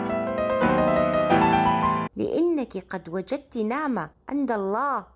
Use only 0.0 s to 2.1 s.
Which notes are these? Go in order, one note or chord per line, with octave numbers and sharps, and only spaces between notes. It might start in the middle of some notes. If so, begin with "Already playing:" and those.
Already playing: A2 G3 B3
E5
C5
D#5
C5
D#2 D#3 F#3 B3 B4
C5
D#5
E5
D#5
D#5
A2 E3 G3 B3 G5
A5
G5
B5
C6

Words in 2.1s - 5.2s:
لإنك قد وجدت نعمة عند الله